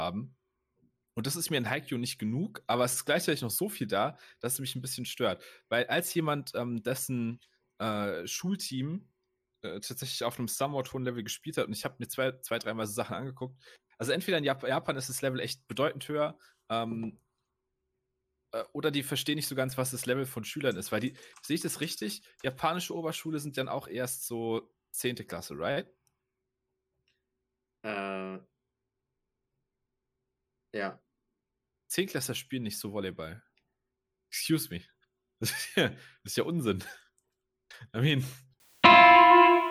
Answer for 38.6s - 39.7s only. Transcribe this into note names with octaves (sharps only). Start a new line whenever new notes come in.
E4 F4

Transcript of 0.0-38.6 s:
haben. Und das ist mir in Haikyuu nicht genug, aber es ist gleichzeitig noch so viel da, dass es mich ein bisschen stört. Weil als jemand, ähm, dessen äh, Schulteam äh, tatsächlich auf einem somewhat hohen Level gespielt hat und ich habe mir zwei, zwei, dreimal so Sachen angeguckt. Also entweder in Jap Japan ist das Level echt bedeutend höher, ähm, äh, oder die verstehen nicht so ganz, was das Level von Schülern ist, weil die, sehe ich das richtig? Japanische Oberschule sind dann auch erst so 10. Klasse, right? Äh, ja. Zehnklässler spielen nicht so Volleyball. Excuse me. Das ist ja, das ist ja Unsinn. I mean,